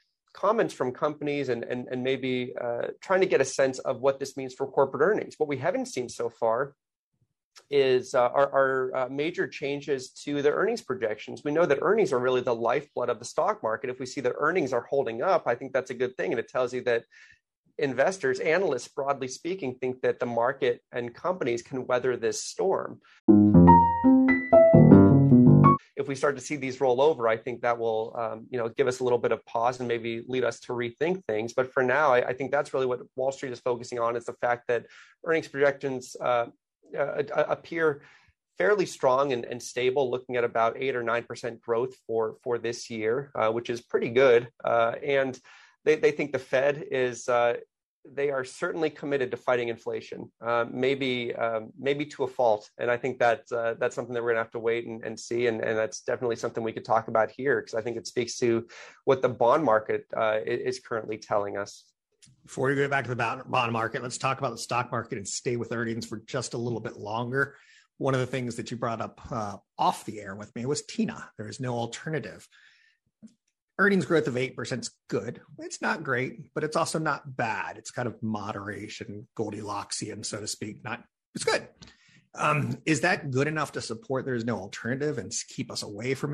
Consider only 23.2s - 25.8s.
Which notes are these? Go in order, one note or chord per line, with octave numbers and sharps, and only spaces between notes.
G#2
F2
A#5
C4
B6
E5
D#1
G2
C#3
B2
G1
C#6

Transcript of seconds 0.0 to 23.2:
comments from companies and and, and maybe uh, trying to get a sense of what this means for corporate earnings. What we haven't seen so far is uh, our, our uh, major changes to the earnings projections. We know that earnings are really the lifeblood of the stock market. If we see that earnings are holding up, I think that's a good thing, and it tells you that investors, analysts, broadly speaking, think that the market and companies can weather this storm.